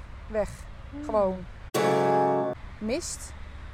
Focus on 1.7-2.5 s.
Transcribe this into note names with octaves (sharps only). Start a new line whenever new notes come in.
G#2 C#3 F#3 A3 D5 G#5